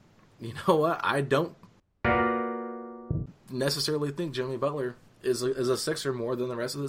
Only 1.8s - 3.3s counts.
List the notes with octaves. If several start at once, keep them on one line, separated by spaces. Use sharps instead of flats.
A#3 F4 F#4 A#4 B4 D5